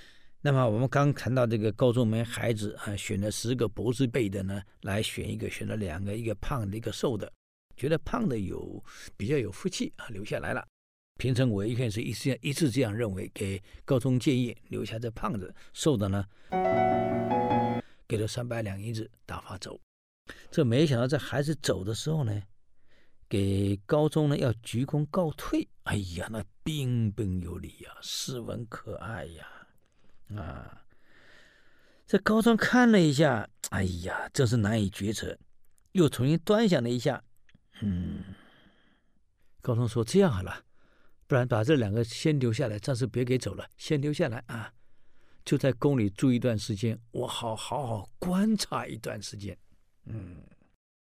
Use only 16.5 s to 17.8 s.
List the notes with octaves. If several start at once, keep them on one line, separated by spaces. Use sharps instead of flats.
F#3 F#5
E5
A#2 F#5
A#2
A#2
B3 G#5
A#2 G#5